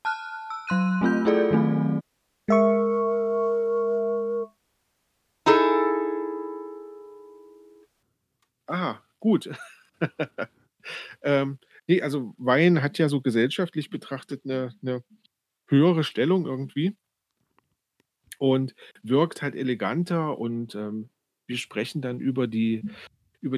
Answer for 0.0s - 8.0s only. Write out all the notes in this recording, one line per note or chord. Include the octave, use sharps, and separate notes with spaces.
A5 F6 F#6
E6
F#3 C6 F#6 D#7
A3 C4 F4 G6
E4 F4 G#4 A4 D5
D#3 F#3 A3 C4
G#3 A#4 E5 C#6
D#4 E4 G#4 A4